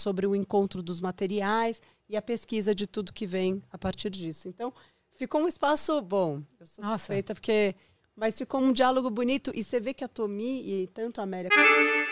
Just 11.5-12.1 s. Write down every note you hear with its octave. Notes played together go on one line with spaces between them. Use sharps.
G#4
D4
A4